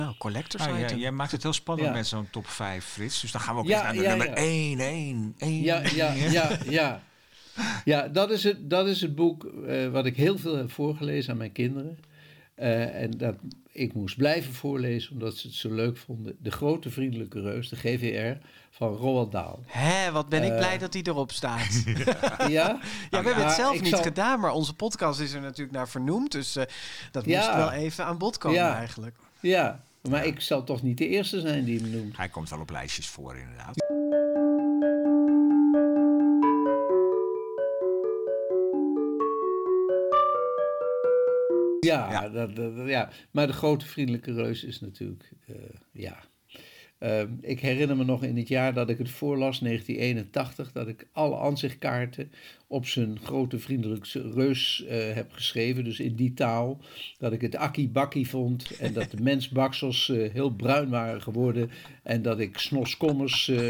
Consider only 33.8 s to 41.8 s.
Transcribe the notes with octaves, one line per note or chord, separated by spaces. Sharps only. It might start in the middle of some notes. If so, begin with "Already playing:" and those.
Already playing: D5
D4
D5
D4
D4
D5
D4
D4
D4
D5
D4
D4
A4 B5
C#5
F#4
A4
A4
C#5
F#4
A4
C#5
F#4
D4
A4
A4 C#6
F#4
F#4
C#5
D5 D6
B4
D5
B4
B4
B4
F4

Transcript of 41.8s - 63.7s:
Ja, ja. Dat, dat, ja. maar de Grote Vriendelijke Reus is natuurlijk, ja... Uh, ik herinner me nog in het jaar dat ik het voorlas, 1981, dat ik alle aanzichtkaarten op zijn grote vriendelijke reus uh, heb geschreven. Dus in die taal. Dat ik het akkie-bakkie vond. En dat de mensbaksels uh, heel bruin waren geworden. En dat ik snoskommers